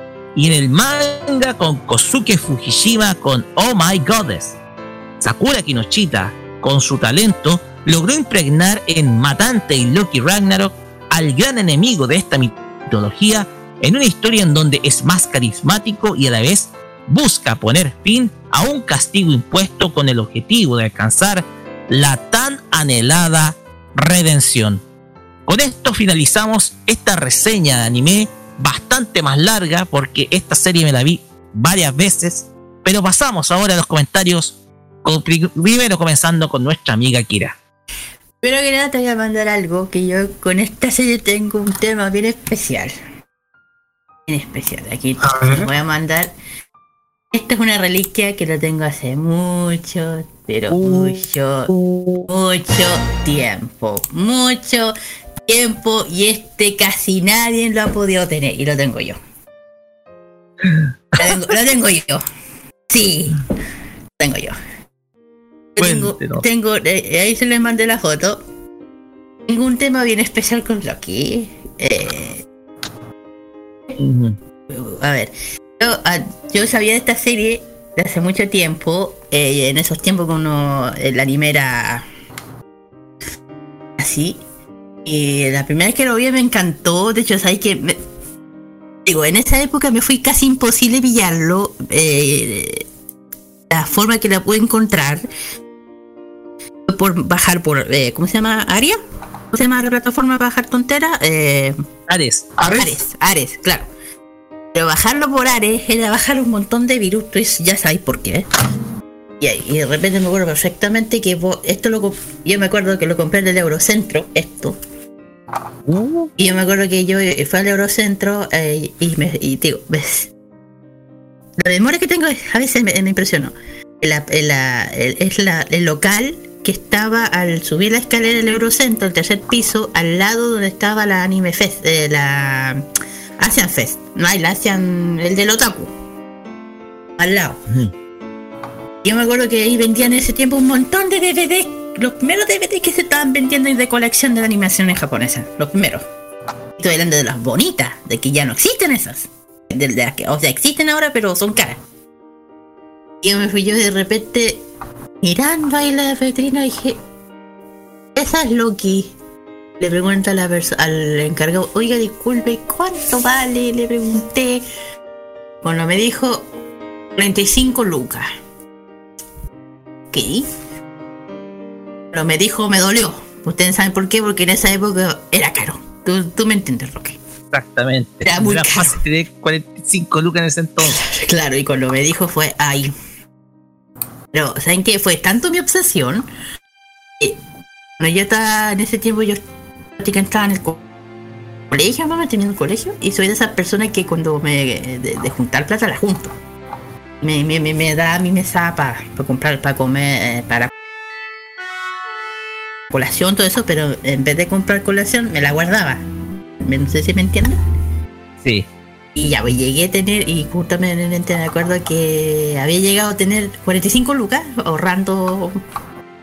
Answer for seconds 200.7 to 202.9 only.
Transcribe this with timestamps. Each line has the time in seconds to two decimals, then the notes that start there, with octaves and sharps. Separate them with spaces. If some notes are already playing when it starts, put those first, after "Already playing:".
Already playing: A4
200.85 C#7
201.10 B6
201.34 C#7
201.46 B6
201.58 F#4 F#6
201.70 E6
201.82 E6
201.94 A6
202.06 A4 B6
202.19 B6
202.30 A6
202.43 B6
202.55 C#7